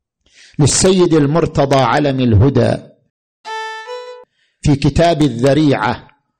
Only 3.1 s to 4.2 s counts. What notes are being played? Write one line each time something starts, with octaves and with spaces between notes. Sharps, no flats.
A4
B4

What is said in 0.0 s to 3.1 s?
للسيد المرتضى علم الهدى